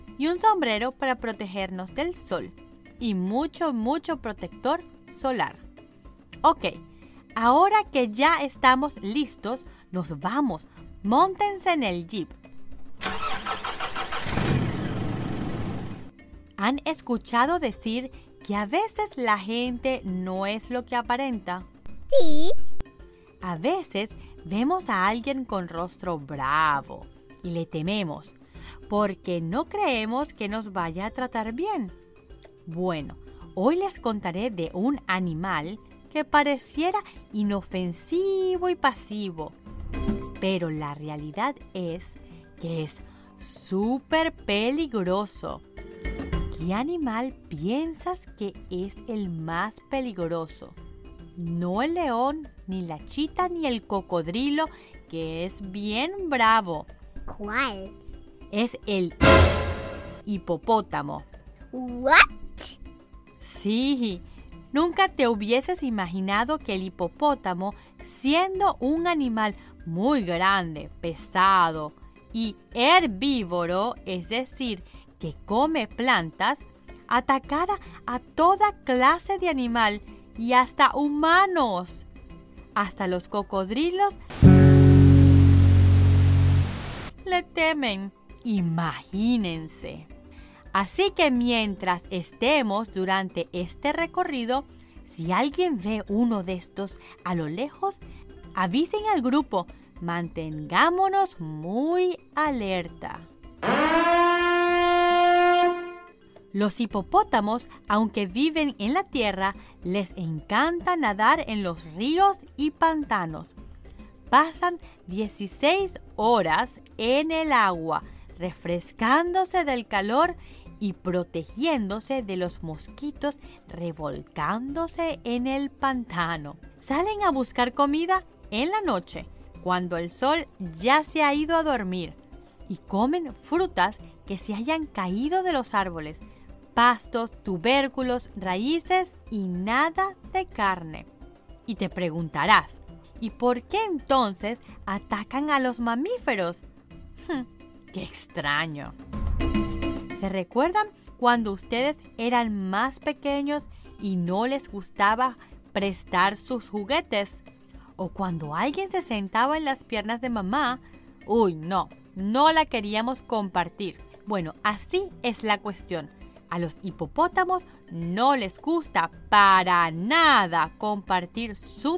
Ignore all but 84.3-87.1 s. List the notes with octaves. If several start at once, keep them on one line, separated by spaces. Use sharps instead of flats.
F#1 C#3 F#3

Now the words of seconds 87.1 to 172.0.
le temen. Imagínense. Así que mientras estemos durante este recorrido, si alguien ve uno de estos a lo lejos, avisen al grupo. Mantengámonos muy alerta. Los hipopótamos, aunque viven en la tierra, les encanta nadar en los ríos y pantanos. Pasan 16 horas en el agua, refrescándose del calor y protegiéndose de los mosquitos revolcándose en el pantano. Salen a buscar comida en la noche, cuando el sol ya se ha ido a dormir, y comen frutas que se hayan caído de los árboles, pastos, tubérculos, raíces y nada de carne. Y te preguntarás, ¿y por qué entonces atacan a los mamíferos? ¡Qué extraño! ¿Se recuerdan cuando ustedes eran más pequeños y no les gustaba prestar sus juguetes? O cuando alguien se sentaba en las piernas de mamá, uy, no, no la queríamos compartir. Bueno, así es la cuestión. A los hipopótamos no les gusta para nada compartir su